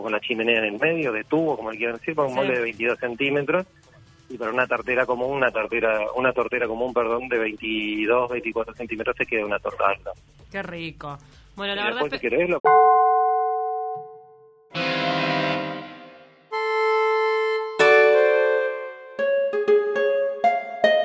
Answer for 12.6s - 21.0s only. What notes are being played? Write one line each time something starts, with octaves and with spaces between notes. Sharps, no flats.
A4 F#5 C6
E2 D#3 E3 G3 C4 F5
A4 C6
F#4 A4 D5
C5
C#5
G#4
G#4
C#5
F5
D#5